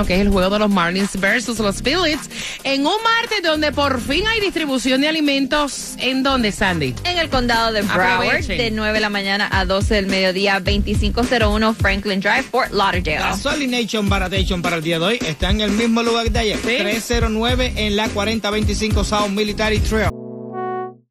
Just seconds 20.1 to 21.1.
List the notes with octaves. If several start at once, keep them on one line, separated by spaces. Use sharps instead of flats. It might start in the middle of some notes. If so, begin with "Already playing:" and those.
Already playing: B2 A3
F#4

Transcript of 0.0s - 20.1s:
que es el juego de los Marlins versus los Phillies en un martes donde por fin hay distribución de alimentos. ¿En dónde, Sandy? En el condado de Broward, de 9 de la mañana a 12 del mediodía, 2501 Franklin Drive, Fort Lauderdale. Gasolination Baratation para el día de hoy está en el mismo lugar de ayer. Sí. 309 en la 4025 South Military Trail.